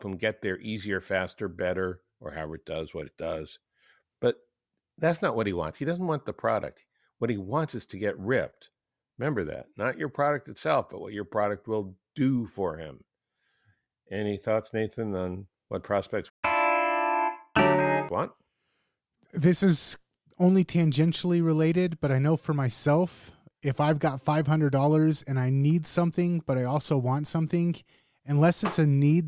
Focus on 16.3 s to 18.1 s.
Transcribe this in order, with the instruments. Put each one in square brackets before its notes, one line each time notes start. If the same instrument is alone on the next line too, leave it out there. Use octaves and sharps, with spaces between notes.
[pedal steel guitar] D4 E4 F4
[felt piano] D3 F#3 [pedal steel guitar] A3 G4
[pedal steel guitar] D#4 G#4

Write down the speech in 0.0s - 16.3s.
him get there easier, faster, better, or however it does what it does. But that's not what he wants. He doesn't want the product. What he wants is to get ripped. Remember that. Not your product itself, but what your product will do for him. Any thoughts, Nathan, on what prospects